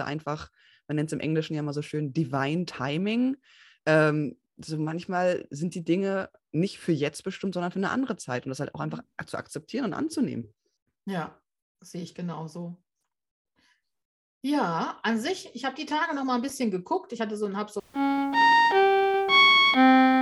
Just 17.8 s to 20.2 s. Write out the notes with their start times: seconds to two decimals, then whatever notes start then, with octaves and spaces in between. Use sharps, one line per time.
17.96 C#4
18.35 A#5
18.73 G4
19.30 C#6
19.76 C4